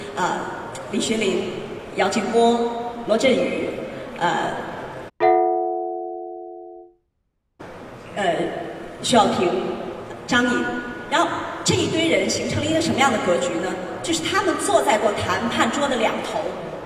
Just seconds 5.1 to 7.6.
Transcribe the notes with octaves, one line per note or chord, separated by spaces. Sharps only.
F4 A4 E5 F#5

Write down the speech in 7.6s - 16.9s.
呃，徐小平、张颖，然后这一堆人形成了一个什么样的格局呢？就是他们坐在过谈判桌的两头。